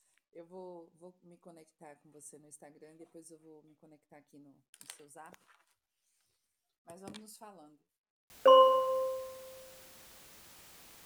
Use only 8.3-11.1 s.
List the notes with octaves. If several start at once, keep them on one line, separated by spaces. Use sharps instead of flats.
C5 C6